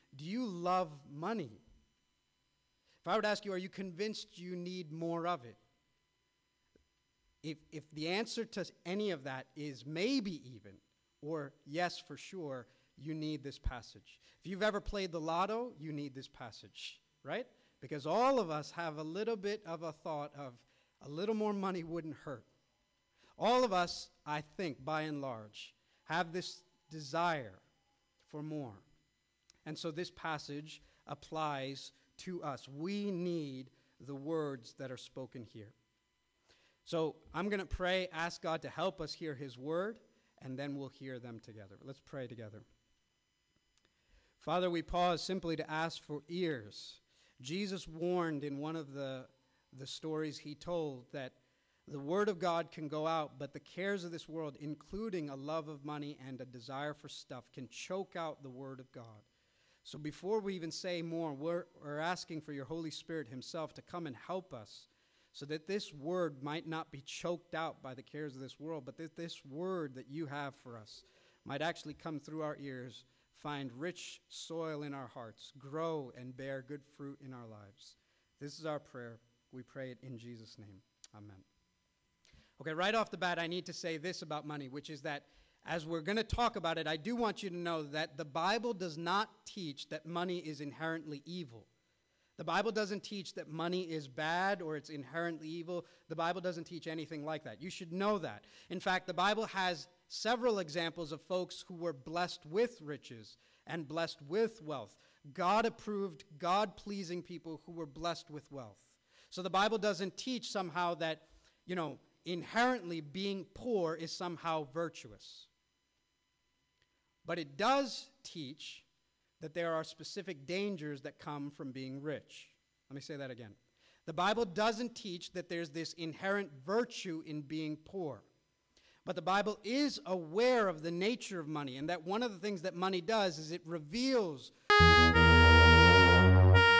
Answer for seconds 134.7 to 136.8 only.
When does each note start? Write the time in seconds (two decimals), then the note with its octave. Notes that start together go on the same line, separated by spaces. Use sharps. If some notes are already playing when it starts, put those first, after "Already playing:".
Already playing: G#4
134.80 E2
134.97 E2
135.15 E2 A#4
135.84 F2
135.94 F#2
136.03 F2
136.19 F#2
136.54 A#4